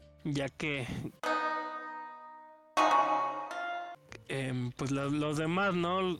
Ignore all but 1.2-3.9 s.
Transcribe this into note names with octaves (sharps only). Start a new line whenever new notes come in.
B3 D#4
F3 G#3 D#4 F#4
C#3
F4